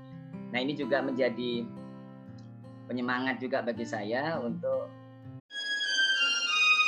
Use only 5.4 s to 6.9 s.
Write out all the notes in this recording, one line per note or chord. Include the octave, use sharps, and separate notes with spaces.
G#6
G6
F6
D#6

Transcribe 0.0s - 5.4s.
Nah ini juga menjadi penyemangat juga bagi saya untuk